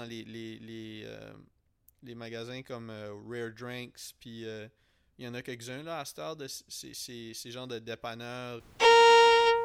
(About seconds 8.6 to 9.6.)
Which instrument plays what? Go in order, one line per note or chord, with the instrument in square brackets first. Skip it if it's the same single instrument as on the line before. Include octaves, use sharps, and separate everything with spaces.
[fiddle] A#4